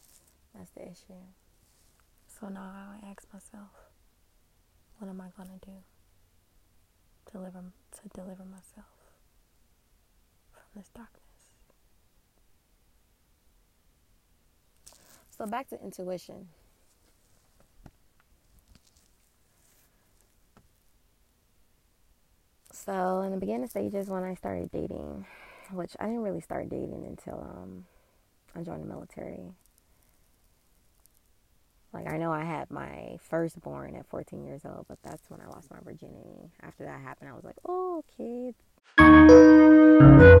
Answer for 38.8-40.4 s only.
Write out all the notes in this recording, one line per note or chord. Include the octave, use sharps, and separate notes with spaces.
D#2 D#4 C#6 G#6
B4
A#1 C#3
F2 B4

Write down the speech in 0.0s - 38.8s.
that's the issue. So now I ask myself, what am I going to do? Deliver, to deliver myself from this darkness. So back to intuition. So in the beginning stages, when I started dating, which I didn't really start dating until um, I joined the military. Like I know I had my firstborn at 14 years old, but that's when I lost my virginity. After that happened, I was like, "Oh, okay,